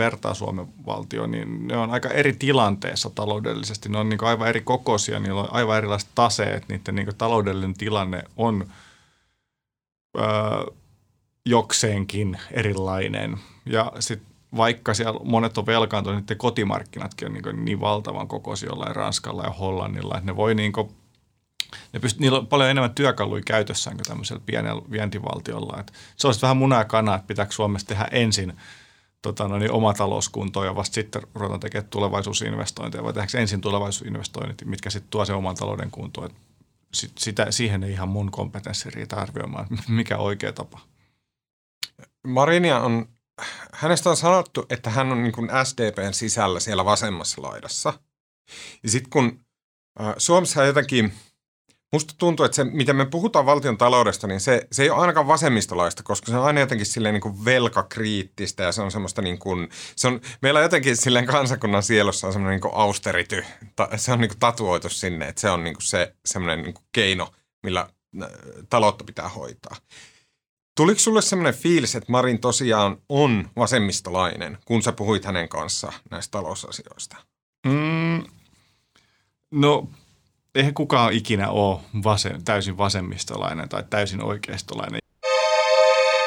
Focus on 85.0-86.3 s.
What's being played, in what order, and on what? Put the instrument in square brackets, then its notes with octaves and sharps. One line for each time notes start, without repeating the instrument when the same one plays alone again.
[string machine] C5 D#5 A5 D#6 C#7